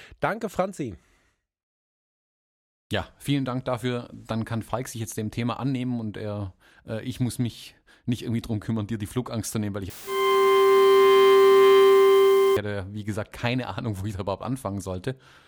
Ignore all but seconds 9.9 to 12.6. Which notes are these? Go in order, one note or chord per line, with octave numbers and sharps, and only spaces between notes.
G4 C6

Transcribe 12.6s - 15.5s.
hatte, wie gesagt, keine Ahnung, wo ich da überhaupt anfangen sollte.